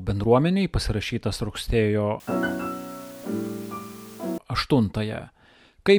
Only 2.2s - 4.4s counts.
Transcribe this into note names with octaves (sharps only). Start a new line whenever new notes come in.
B2 F#3 C#4 E4 E6
F#6
E6
A2 G3 D4
D6
F#3 B3 E4